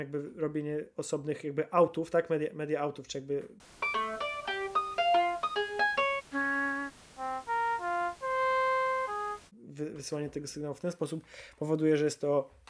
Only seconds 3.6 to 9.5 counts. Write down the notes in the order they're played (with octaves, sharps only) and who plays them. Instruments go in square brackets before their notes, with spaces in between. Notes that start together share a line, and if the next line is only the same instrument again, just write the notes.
[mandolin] D6
A3
D5
G4
D#6
F5
F4
D#6
G#4
G#5
C#5
[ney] C#4
[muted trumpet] C4
A#4
F4
C5
G#4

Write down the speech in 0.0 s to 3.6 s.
jakby robienie osobnych jakby autów, tak, media, media autów, czy jakby